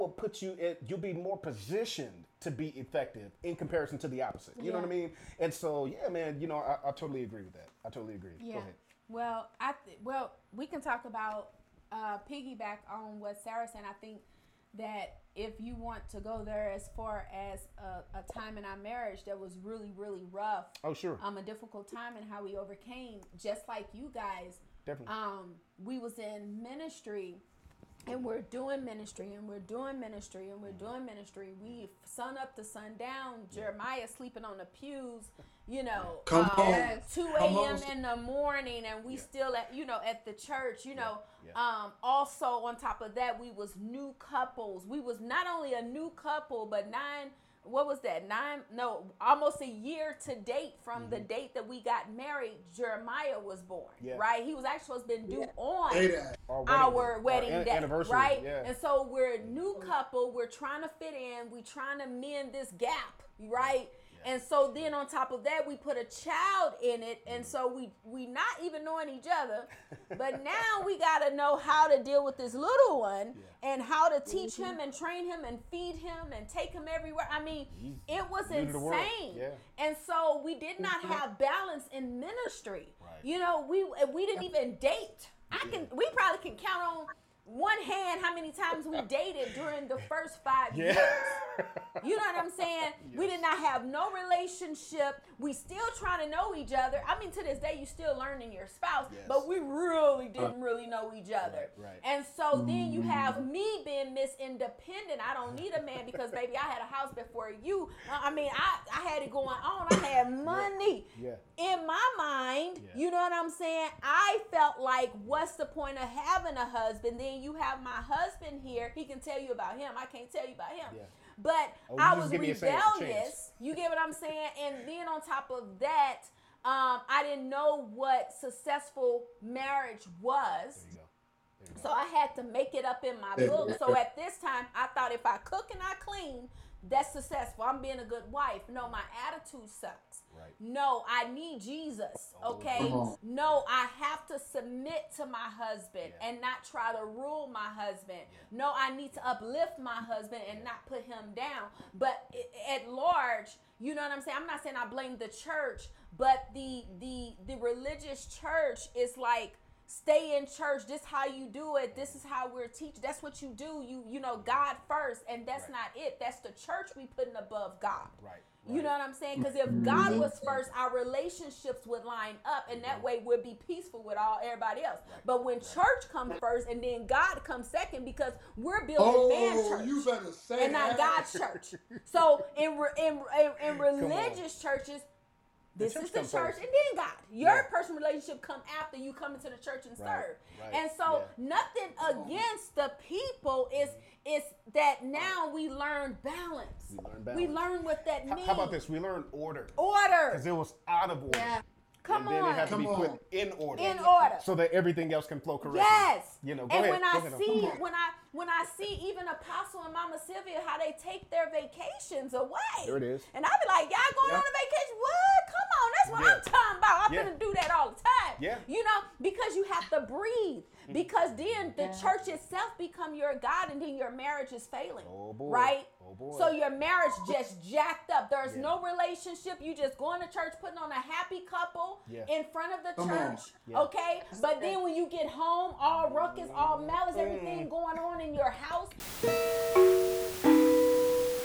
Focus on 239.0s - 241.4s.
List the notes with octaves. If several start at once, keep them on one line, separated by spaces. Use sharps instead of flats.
A#4 E5
F#4
C#4 D#4 B4